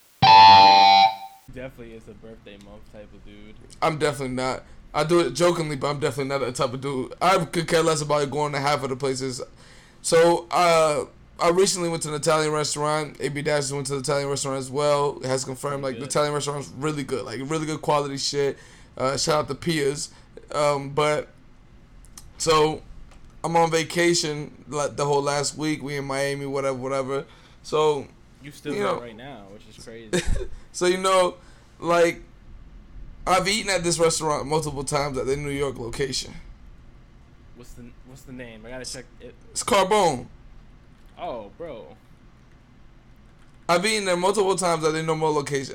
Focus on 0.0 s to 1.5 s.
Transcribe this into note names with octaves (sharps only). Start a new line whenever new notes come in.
G5 A5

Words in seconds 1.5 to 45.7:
definitely is a birthday month type of dude. I'm definitely not. I do it jokingly, but I'm definitely not that type of dude. I could care less about going to half of the places. So uh, I recently went to an Italian restaurant. AB Dash went to the Italian restaurant as well. It has confirmed like the Good. Italian restaurant's really good, like really good quality shit. Uh, shout out to Pia's. Um, but so I'm on vacation like the whole last week. We in Miami, whatever, whatever. So You still You know- right now, which is crazy. so you know, like I've eaten at this restaurant multiple times at the New York location. what's the what's the name? I gotta check it. It's Carbone. Oh, bro. I've eaten there multiple times at their normal location.